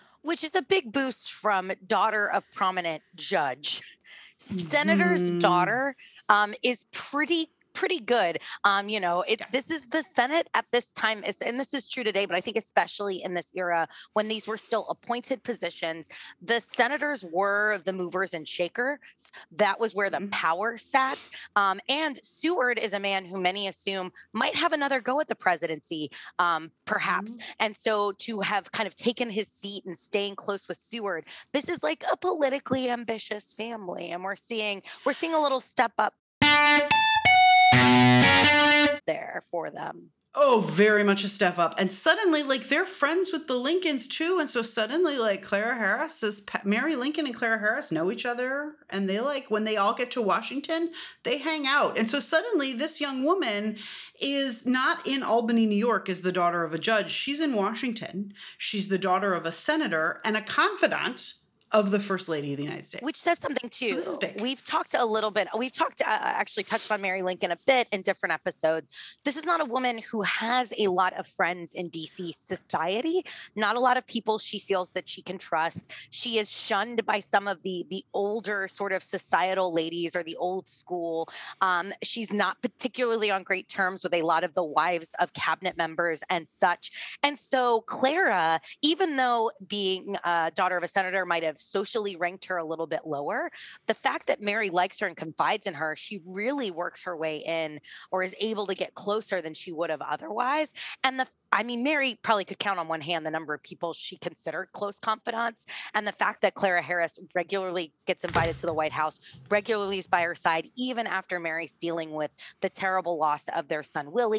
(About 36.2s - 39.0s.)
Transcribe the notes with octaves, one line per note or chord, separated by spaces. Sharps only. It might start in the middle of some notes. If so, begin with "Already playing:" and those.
D4
A5
F#5
B2
C#4 A#4
D4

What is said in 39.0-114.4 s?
there for them. Oh, very much a step up. And suddenly, like, they're friends with the Lincolns too. And so suddenly, like, Clara Harris is Mary Lincoln and Clara Harris know each other. And they, like, when they all get to Washington, they hang out. And so suddenly, this young woman is not in Albany, New York, as the daughter of a judge. She's in Washington. She's the daughter of a senator and a confidant of the first lady of the United States. Which says something too. So we've talked a little bit, we've talked, uh, actually touched on Mary Lincoln a bit in different episodes. This is not a woman who has a lot of friends in DC society, not a lot of people she feels that she can trust. She is shunned by some of the, the older sort of societal ladies or the old school. Um, she's not particularly on great terms with a lot of the wives of cabinet members and such. And so Clara, even though being a daughter of a senator might have socially ranked her a little bit lower. The fact that Mary likes her and confides in her, she really works her way in or is able to get closer than she would have otherwise. And the I mean, Mary probably could count on one hand the number of people she considered close confidants. And the fact that Clara Harris regularly gets invited to the White House, regularly is by her side, even after Mary's dealing with the terrible loss of their son Willie